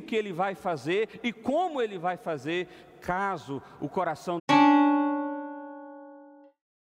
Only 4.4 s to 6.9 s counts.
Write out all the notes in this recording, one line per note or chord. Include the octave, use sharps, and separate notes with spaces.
C#4 D4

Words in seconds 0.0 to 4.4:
que ele vai fazer e como ele vai fazer, caso o coração